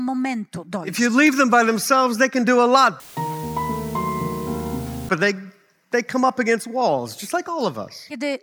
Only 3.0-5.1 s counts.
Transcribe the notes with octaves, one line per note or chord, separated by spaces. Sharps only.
D#3 A#5
D#2
B5
A3
F#3 C6
D#3
D#2
C3